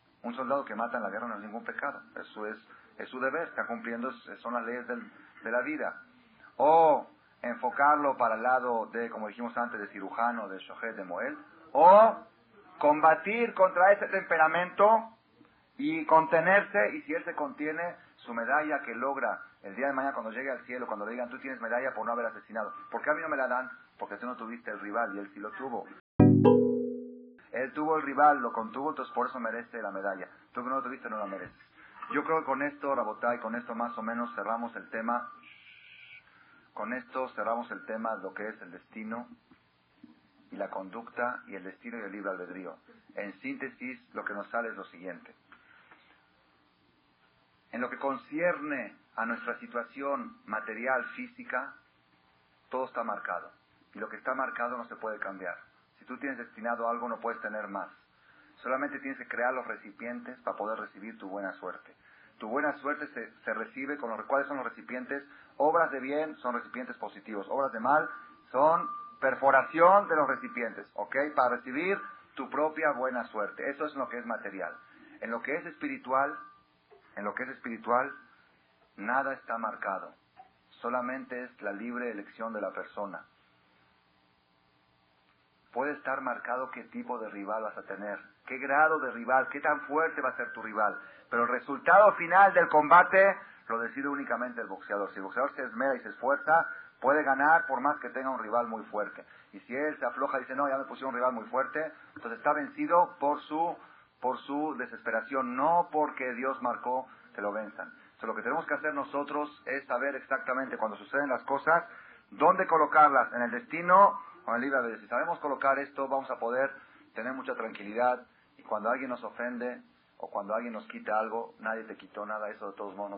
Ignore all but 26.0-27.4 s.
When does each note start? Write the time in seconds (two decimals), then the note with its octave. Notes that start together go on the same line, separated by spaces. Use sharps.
26.19 A2 D3 G3 B3 D4 F#4
26.45 B3 G#4 A#4 B4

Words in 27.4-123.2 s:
Él tuvo el rival, lo contuvo, entonces por eso merece la medalla. Tú que no lo tuviste no la mereces. Yo creo que con esto, Rabotay, con esto más o menos cerramos el tema. Con esto cerramos el tema de lo que es el destino y la conducta y el destino y el libre albedrío. En síntesis, lo que nos sale es lo siguiente. En lo que concierne a nuestra situación material, física, todo está marcado. Y lo que está marcado no se puede cambiar. Si tú tienes destinado algo, no puedes tener más. Solamente tienes que crear los recipientes para poder recibir tu buena suerte. Tu buena suerte se, recibe con los cuales son los recipientes. Obras de bien son recipientes positivos. Obras de mal son perforación de los recipientes, ¿ok? Para recibir tu propia buena suerte. Eso es lo que es material. En lo que es espiritual, en lo que es espiritual, nada está marcado. Solamente es la libre elección de la persona. Puede estar marcado qué tipo de rival vas a tener, qué grado de rival, qué tan fuerte va a ser tu rival. Pero el resultado final del combate lo decide únicamente el boxeador. Si el boxeador se esmera y se esfuerza, puede ganar por más que tenga un rival muy fuerte. Y si él se afloja y dice, no, ya me pusieron un rival muy fuerte, entonces está vencido por su, por su desesperación, no porque Dios marcó que lo venzan. Entonces, lo que tenemos que hacer nosotros es saber exactamente cuando suceden las cosas, dónde colocarlas, en el destino o en el libre. Si sabemos colocar esto, vamos a poder tener mucha tranquilidad y cuando alguien nos ofende o cuando alguien nos quita algo, nadie te quitó nada, eso de todos modos no